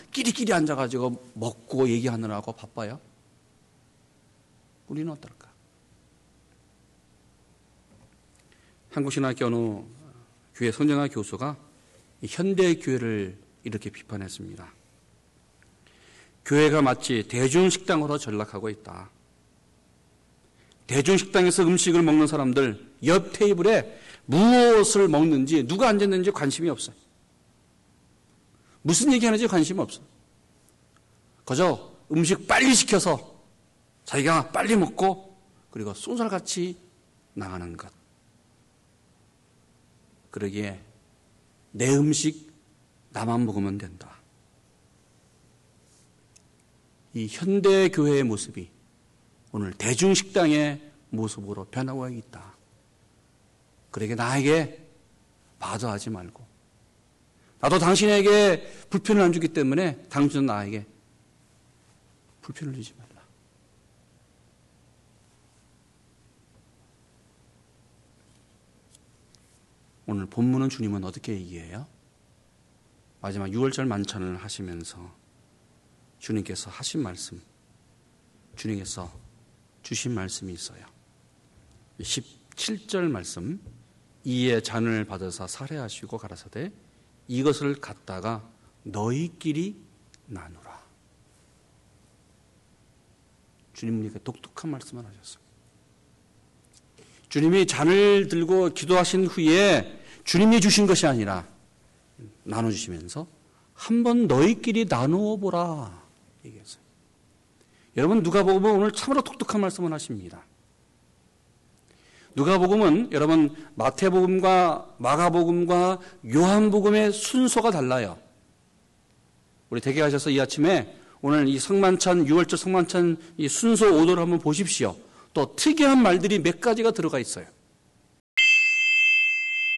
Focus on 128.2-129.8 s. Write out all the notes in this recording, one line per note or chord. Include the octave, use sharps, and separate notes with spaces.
C7 E7 G7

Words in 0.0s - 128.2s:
끼리끼리 앉아가지고 먹고 얘기하느라고 바빠요. 우리는 어떨까? 한국신학교 어느 교회 선정학 교수가 현대 교회를 이렇게 비판했습니다. 교회가 마치 대중식당으로 전락하고 있다. 대중식당에서 음식을 먹는 사람들 옆 테이블에 무엇을 먹는지 누가 앉았는지 관심이 없어요. 무슨 얘기하는지 관심 없어. 그저 음식 빨리 시켜서 자기가 빨리 먹고 그리고 쏜살같이 나가는 것. 그러기에 내 음식 나만 먹으면 된다. 이 현대 교회의 모습이 오늘 대중식당의 모습으로 변하고 있다. 그러게 나에게 바도하지 말고 나도 당신에게 불편을 안 주기 때문에 당신은 나에게 불편을 주지 말라. 오늘 본문은 주님은 어떻게 얘기해요? 마지막 6월절 만찬을 하시면서 주님께서 하신 말씀, 주님께서 주신 말씀이 있어요. 17절 말씀, 이에 잔을 받아서 살해하시고 가라사대 이것을 갖다가 너희끼리 나누라. 주님께 독특한 말씀을 하셨어요. 주님이 잔을 들고 기도하신 후에 주님이 주신 것이 아니라 나눠주시면서 한번 너희끼리 나누어 보라 얘기했어요. 여러분 누가복음은 오늘 참으로 독특한 말씀을 하십니다. 누가복음은 여러분 마태복음과 마가복음과 요한복음의 순서가 달라요. 우리 대개 하셔서 이 아침에 오늘 이 성만찬 6월절 성만찬 이 순서 오도를 한번 보십시오. 또 특이한 말들이 몇 가지가 들어가 있어요.